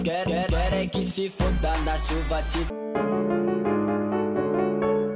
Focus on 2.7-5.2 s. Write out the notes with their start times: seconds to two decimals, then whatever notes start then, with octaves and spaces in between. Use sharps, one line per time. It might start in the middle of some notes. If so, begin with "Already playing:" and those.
Already playing: A3 D4
2.95 D3 F3 G#3 C#4 F4 G#4
3.12 F#4
3.30 F4
3.47 F#4
3.64 G#2 G#3 D4 F4 G#4
3.88 F4 G#4
4.12 F#4 A4
4.36 D3 G#3 C#4 F#4
4.54 F4
4.58 F#4
4.82 A4 C#5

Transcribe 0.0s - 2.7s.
Quer, quer, é que se foda na chuva, te